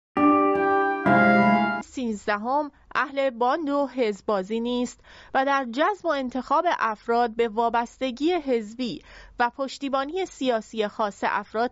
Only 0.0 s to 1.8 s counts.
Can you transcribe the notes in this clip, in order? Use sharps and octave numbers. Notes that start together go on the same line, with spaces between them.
D4 G4
E4 G5
C3 G3 G#3 E4 E5 F5
A3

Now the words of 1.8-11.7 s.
سینزدهم اهل باند و حزبازی نیست و در جذب و انتخاب افراد به وابستگی حزبی و پشتیبانی سیاسی خاص افراد